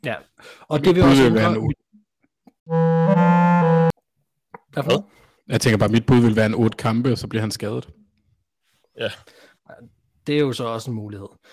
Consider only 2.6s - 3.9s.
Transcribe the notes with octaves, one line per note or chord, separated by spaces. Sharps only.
E3
G3
F3
E3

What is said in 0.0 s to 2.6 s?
Ja, og det vil også vil være en otte.